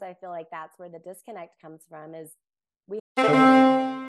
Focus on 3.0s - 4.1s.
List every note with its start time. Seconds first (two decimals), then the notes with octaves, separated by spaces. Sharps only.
3.18 C4
3.23 A3
3.28 D3
3.33 C4